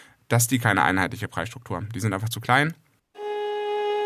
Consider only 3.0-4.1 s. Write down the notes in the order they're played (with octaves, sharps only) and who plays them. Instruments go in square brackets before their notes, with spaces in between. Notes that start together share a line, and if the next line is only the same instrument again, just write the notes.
[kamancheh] G#4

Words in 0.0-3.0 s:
dass die keine einheitliche Preisstruktur haben. Die sind einfach zu klein